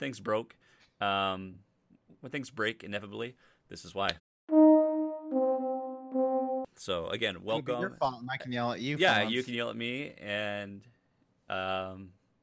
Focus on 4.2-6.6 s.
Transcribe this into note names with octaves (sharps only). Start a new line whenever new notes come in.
D#4
C4
C4